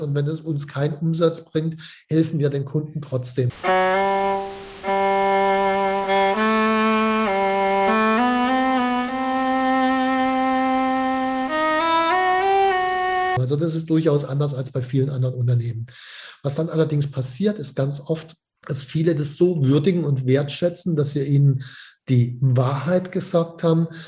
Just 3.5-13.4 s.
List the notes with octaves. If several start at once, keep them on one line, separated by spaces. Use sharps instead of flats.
F#3
G3
G3
G3
A3
G3
A3
B3
C4
B3
C4
D#4
E4
F#4
G4
F#4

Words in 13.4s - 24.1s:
Also das ist durchaus anders als bei vielen anderen Unternehmen. Was dann allerdings passiert, ist ganz oft, dass viele das so würdigen und wertschätzen, dass wir ihnen die Wahrheit gesagt haben,